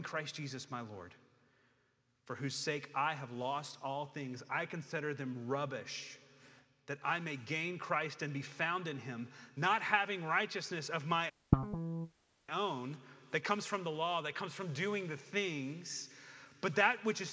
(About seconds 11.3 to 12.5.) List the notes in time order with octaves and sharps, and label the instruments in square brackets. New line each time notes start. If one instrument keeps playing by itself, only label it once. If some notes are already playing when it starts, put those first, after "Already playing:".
[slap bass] C3
G#3
E3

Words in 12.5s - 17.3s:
own that comes from the law, that comes from doing the things, but that which is